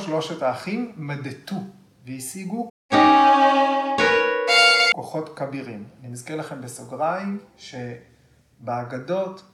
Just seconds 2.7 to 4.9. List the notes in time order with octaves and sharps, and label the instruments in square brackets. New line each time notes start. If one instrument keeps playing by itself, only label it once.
[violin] C#4 [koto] D#4 G4 C#5
[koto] A#4 B4 C#5
[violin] F5 C#7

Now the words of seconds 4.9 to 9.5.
כוחות כבירים. אני מזכיר לכם בסוגריים שבאגדות